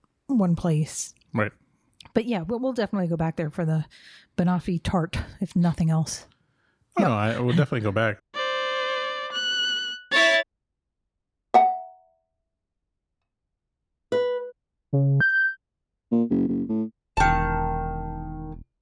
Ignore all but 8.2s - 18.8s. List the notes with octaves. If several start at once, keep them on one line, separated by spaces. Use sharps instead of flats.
C5 D5
F#6
E4 C#5 A6
E5 F#5 A#5
B4
C#3
G6
A#2
F#1
F#1
A2
E1 D#3 A5